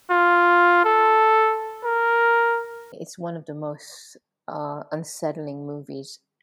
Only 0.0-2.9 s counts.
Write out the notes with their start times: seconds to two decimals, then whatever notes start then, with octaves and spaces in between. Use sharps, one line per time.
0.10 F4
0.84 A4
1.85 A#4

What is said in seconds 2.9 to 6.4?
it's one of the most uh, unsettling movies